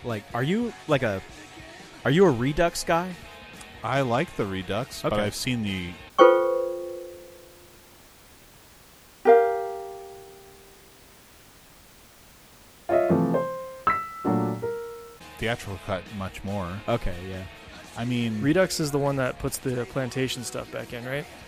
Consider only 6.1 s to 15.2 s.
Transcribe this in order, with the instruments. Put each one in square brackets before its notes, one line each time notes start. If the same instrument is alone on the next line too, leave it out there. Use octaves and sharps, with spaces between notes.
[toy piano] F4 A4 B4 C5 G5 C#6
[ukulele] G4 A#4 F5
[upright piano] F4 C#5 D#5 E5
C3 E3 F3 A3
C5
E6 B6
A#2 F#3 A3 D4 F#4
A#4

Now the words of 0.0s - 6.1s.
Like, are you like a? Are you a Redux guy? I like the Redux, but I've seen the